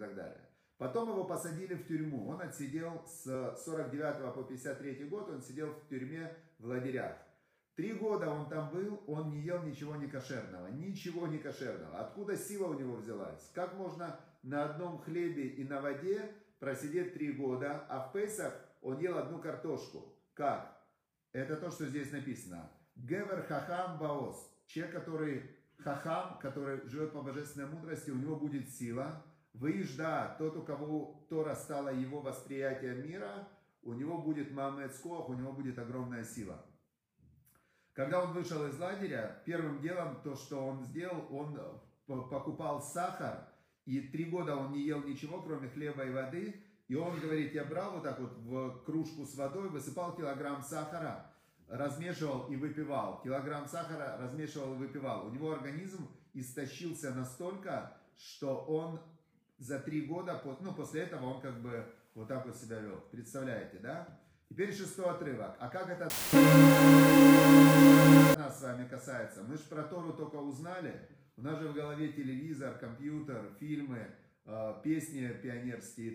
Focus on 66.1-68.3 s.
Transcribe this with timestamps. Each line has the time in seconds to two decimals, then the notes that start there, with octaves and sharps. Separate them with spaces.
66.33 D#3 C#4 C5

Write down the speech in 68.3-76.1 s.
нас с вами касается? Мы же про Тору только узнали. У нас же в голове телевизор, компьютер, фильмы, э, песни пионерские и